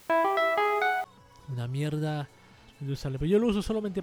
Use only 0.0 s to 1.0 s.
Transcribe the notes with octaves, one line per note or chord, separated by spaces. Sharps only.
E4
G4
E5
G#4
F#5